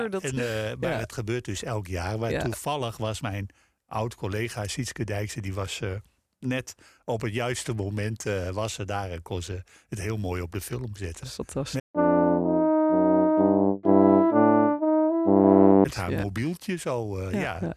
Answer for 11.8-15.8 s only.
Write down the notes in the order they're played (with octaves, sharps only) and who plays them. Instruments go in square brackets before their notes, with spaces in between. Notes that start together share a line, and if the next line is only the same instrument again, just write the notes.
[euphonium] F2 [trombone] D4
[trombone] D#4
[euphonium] F#2
G2
[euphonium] G2 [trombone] E4
[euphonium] A2 [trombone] D4
[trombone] D#4
E4
[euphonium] G2
[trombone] E4